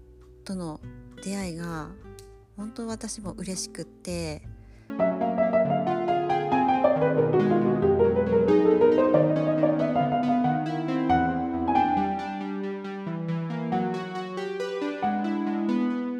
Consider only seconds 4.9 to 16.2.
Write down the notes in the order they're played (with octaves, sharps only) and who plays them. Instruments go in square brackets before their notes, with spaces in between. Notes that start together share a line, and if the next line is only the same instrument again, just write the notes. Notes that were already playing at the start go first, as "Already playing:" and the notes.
Already playing: [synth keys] A3 C#4
[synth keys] F#3 [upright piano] E5
[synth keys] A#3 [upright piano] F5
[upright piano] E5
[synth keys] A#3
[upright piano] E5
[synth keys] D3
[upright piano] F5
[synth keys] F4 [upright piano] F#5
[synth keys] G#4 [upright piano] F5
[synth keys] G#4 [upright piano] G5
[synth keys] C4 [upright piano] G#5
[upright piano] G5
[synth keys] C4
[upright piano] D5
[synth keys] D#3
[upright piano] B4
[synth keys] B2 [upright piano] A#4
[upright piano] F#4
[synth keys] G#3
[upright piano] F4
[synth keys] B2 [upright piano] F#4
[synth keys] F2 [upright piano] G4
[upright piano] A#4
[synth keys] F#3
[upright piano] B4
[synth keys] F#3
[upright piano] A#4
[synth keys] D#4 [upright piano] G#4
[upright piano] A4
[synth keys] B3
[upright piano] A#4
[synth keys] D#4
[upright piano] C5
[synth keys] D#3 [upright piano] D5
[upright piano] D#5
[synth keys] C#4
[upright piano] D#5
[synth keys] D#3
[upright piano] D5
[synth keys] B3 [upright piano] E5
[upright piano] F5
[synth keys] D3
[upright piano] F5
[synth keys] B3
[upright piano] F5
[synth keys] D#3 [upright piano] F#5
[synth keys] E4
C4
[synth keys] E2 [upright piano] F#5
[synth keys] E2
E2
[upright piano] G#5
[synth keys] D4 [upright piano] G5
[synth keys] G3
D4
G3
G3
G3
E3
E3
A#3
[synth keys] F#3 [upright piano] F#5
[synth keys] F#4
F#4
G4
B4
D4
[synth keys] G#3 [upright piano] F#5
[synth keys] E4
G#3
B3
B3